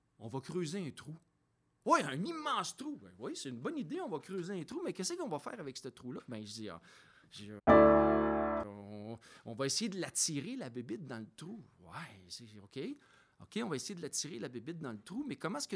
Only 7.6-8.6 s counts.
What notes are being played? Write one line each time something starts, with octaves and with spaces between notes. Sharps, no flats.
D2 A3 E4 D5